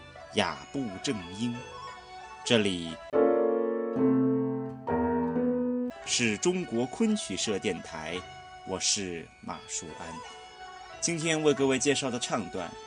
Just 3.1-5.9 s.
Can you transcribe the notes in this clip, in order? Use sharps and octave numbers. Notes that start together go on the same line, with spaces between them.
A#3 C#4 F4 A4 D5
C3 A3 C4
E2 A#4 A#5
B3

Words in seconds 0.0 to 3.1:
雅步正音。这里